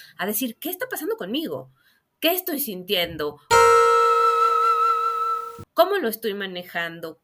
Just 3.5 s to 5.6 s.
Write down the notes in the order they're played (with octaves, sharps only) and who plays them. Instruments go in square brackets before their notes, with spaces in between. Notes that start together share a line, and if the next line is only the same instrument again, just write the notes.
[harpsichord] A#4 C5 [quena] E6